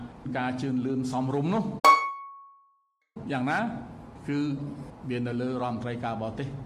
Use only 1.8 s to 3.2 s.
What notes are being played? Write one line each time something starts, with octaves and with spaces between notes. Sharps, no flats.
C#6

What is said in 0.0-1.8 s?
ការជឿនលឿនសំរុំនោះ